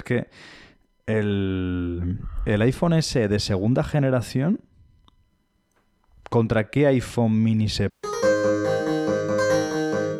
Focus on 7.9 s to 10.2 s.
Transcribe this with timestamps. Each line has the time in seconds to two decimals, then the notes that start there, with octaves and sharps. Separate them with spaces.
8.04 G#4
8.13 A#4
8.23 G#2 C5
8.44 G#2
8.65 D#3
8.87 D#3
9.07 G#2
9.29 G#2
9.38 C5
9.50 D#3 A#4
9.71 D#3
9.93 G#2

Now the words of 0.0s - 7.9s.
que el, el iPhone S de segunda generación, ¿contra qué iPhone mini se